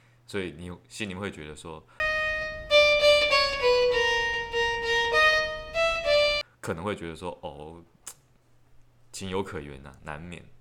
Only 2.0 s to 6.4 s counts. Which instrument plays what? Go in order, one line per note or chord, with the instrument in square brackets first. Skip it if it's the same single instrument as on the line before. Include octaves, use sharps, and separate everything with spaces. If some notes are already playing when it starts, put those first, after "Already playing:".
Already playing: [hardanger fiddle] D#5
D5
D5
C#5
B4
A#4
A#4
A#4
D#5
E5
D5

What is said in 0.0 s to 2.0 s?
所以你心里会觉得说，